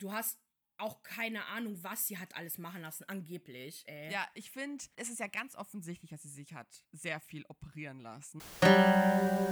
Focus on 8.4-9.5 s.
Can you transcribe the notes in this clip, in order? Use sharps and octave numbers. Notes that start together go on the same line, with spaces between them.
F#3 G3